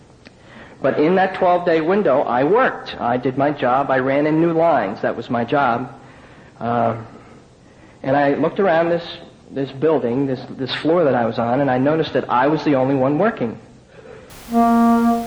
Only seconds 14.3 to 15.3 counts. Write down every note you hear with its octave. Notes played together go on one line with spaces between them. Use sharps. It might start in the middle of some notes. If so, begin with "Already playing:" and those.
A#3